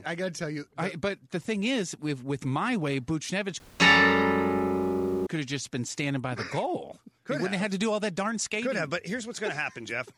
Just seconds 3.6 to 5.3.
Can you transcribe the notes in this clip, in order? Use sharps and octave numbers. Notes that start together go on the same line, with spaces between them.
F#2 G3 G#3 A4 A#5